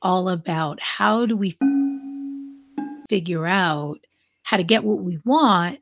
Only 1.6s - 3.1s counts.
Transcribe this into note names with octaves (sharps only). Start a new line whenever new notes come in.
C#4
D4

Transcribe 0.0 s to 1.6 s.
all about how do we